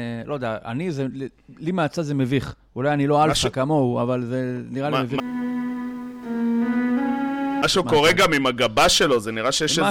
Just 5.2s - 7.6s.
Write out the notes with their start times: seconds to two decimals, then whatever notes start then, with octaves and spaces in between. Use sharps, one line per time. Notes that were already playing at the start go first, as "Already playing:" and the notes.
Already playing: B3
6.25 A#3
6.61 B3
6.97 C#4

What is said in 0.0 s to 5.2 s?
לא יודע, אני, זה, לי מהצד זה מביך. אולי אני לא אלפא כמוהו, אבל זה נראה לי מה- מביך.